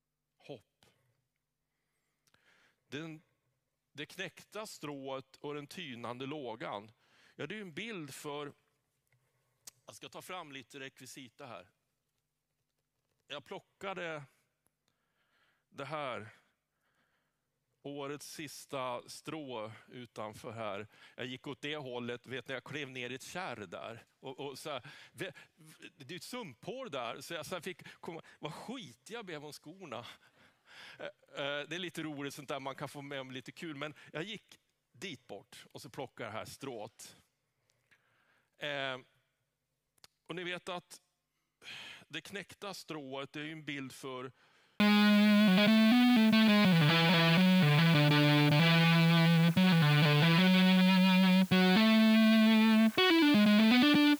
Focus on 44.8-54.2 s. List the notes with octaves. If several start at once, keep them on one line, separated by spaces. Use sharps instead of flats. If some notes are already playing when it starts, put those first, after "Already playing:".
Already playing: G#3
F#3
G#3
A3
B3
A3
A3
G#3
F#3
E3
D3
E3
F#3
E3
F#3
D3
E3
D3
D3
D3
E3
F#3
E3
D3
E3
D3
E3
F#3
F#3
A3
F#4
E4
D4
G#3
G#3
A3
B3
D4
D4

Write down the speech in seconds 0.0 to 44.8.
hopp. Den, det knäckta strået och den tynande lågan, ja, det är en bild för, jag ska ta fram lite rekvisita här. Jag plockade det här årets sista strå utanför här. Jag gick åt det hållet, vet när jag klev ner i ett kärr där. Och, och så här, det är ett sumphår där, så jag, så fick komma, vad skitig jag blev om skorna. Eh, eh, det är lite roligt sånt där, man kan få med om lite kul, men jag gick dit bort och så plockade det här strået. Eh, och ni vet att det knäckta strået det är en bild för